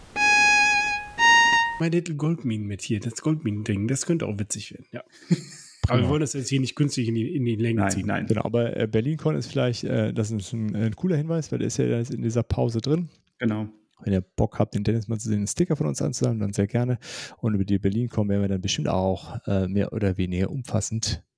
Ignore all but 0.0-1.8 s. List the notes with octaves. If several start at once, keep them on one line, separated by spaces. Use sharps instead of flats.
G#5
A#5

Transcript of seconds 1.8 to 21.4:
mein Little Goldminen mit hier. Das Goldminen-Ding, das könnte auch witzig werden. Ja. Aber wir wollen das jetzt hier nicht künstlich in die, in die Länge Nein, ziehen. nein. Genau, aber äh, BerlinCon ist vielleicht, äh, das ist ein, ein cooler Hinweis, weil der ist ja jetzt in dieser Pause drin. Genau. Wenn ihr Bock habt, den Dennis mal zu sehen, einen Sticker von uns anzusammeln, dann sehr gerne. Und über die Berlin kommen werden wir dann bestimmt auch äh, mehr oder weniger umfassend